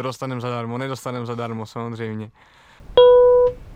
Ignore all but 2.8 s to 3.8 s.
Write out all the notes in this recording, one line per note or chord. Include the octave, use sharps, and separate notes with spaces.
B4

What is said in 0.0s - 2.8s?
dostaneme zadarmo, nedostaneme zadarmo samozřejmě.